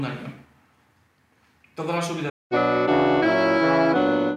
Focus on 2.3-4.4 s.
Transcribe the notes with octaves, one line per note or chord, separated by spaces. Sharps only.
B2 F#3 D4 F#4
C#3 E3 D4 F#4
A#2 F#3 C#4 E4
C#3 E3
A#2 F#3 B3 D4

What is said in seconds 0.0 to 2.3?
año. Toda la subida